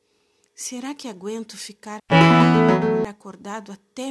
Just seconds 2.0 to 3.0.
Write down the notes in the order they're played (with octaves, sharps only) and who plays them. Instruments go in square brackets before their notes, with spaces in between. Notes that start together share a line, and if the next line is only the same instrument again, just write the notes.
[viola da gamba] E3 [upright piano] C#4
[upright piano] E4
B3
B3
A3
F#3
A3